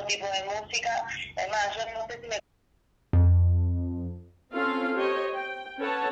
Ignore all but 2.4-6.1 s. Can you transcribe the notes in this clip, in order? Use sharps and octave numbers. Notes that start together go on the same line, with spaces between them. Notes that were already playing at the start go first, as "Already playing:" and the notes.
F2
C4 C#4 F4 A4 F5
G4 C5 C#5 D#5
G5
C#4 A4 B4 C#5 F#5 A5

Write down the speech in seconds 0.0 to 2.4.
tipo de música. Además, yo no sé si me